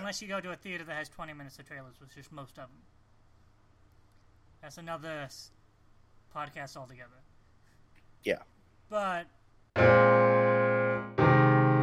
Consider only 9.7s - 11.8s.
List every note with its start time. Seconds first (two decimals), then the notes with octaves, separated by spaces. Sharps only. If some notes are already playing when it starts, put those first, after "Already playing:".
9.76 A#2 G#3 C4
11.18 C3 D#3 G#3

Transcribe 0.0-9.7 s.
Unless you go to a theater that has 20 minutes of trailers, which is most of them. That's another podcast altogether. Yeah. But